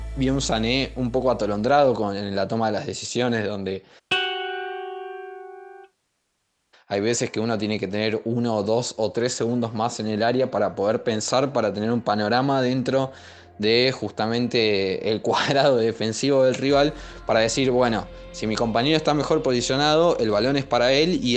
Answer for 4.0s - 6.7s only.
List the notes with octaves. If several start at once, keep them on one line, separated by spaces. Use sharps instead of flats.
F#4 G4 F#5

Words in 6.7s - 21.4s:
hay veces que uno tiene que tener uno o dos o tres segundos más en el área para poder pensar, para tener un panorama dentro de justamente el cuadrado defensivo del rival, para decir, bueno, si mi compañero está mejor posicionado, el balón es para él y